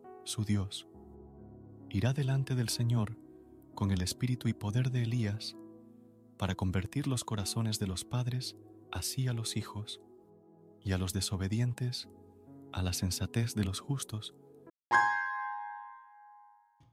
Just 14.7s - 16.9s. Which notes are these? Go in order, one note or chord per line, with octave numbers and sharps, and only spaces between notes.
G#5 A#5 C6 G6 G#6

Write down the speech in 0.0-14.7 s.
su Dios. Irá delante del Señor con el espíritu y poder de Elías, para convertir los corazones de los padres así a los hijos, y a los desobedientes a la sensatez de los justos,